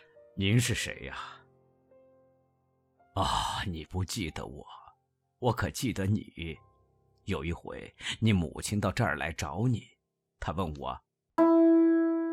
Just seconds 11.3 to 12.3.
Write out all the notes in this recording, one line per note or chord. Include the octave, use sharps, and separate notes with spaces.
E4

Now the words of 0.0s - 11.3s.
您是谁呀？啊，你不记得我，我可记得你。有一回，你母亲到这儿来找你，她问我